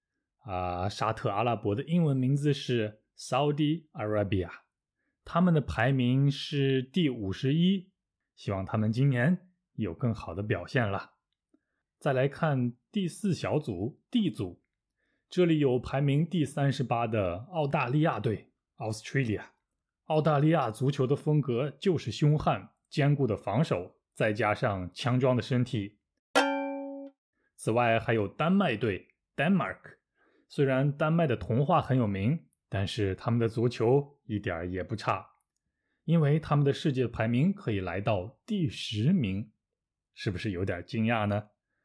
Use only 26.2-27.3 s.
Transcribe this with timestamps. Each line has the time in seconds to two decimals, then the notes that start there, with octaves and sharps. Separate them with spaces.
26.36 C#4 G5 A5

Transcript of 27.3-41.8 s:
此外，还有丹麦队 （Denmark）。虽然丹麦的童话很有名，但是他们的足球一点也不差，因为他们的世界排名可以来到第十名，是不是有点惊讶呢？